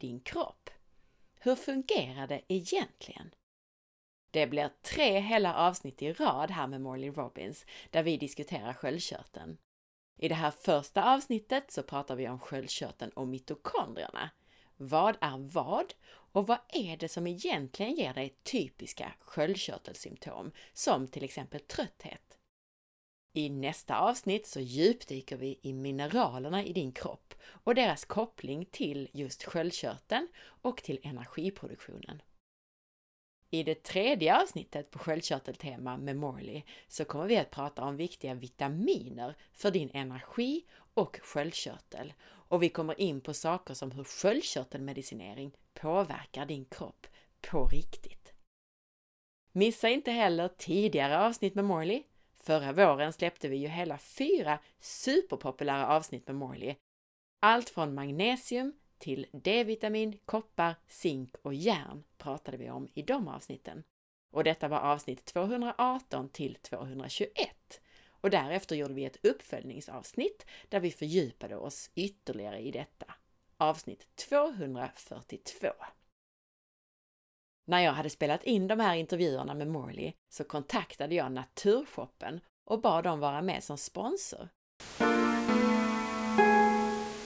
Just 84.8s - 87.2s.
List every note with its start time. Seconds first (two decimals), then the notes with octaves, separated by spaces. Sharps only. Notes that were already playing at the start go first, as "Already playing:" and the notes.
85.00 A#3 D4 F4 A4
85.48 A3 B3
86.38 G#4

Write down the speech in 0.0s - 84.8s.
din kropp. Hur fungerar det egentligen? Det blir tre hela avsnitt i rad här med Morley Robbins där vi diskuterar sköldkörteln. I det här första avsnittet så pratar vi om sköldkörteln och mitokondrierna. Vad är vad och vad är det som egentligen ger dig typiska sköldkörtelsymptom som till exempel trötthet? I nästa avsnitt så djupdyker vi i mineralerna i din kropp och deras koppling till just sköldkörteln och till energiproduktionen. I det tredje avsnittet på sköldkörteltema med Morley så kommer vi att prata om viktiga vitaminer för din energi och sköldkörtel. Och vi kommer in på saker som hur sköldkörtelmedicinering påverkar din kropp på riktigt. Missa inte heller tidigare avsnitt med Morley. Förra våren släppte vi ju hela fyra superpopulära avsnitt med Morley. Allt från magnesium till D-vitamin, koppar, zink och järn pratade vi om i de avsnitten. Och detta var avsnitt 218 till 221. Och därefter gjorde vi ett uppföljningsavsnitt där vi fördjupade oss ytterligare i detta. Avsnitt 242. När jag hade spelat in de här intervjuerna med Morley så kontaktade jag Naturshoppen och bad dem vara med som sponsor.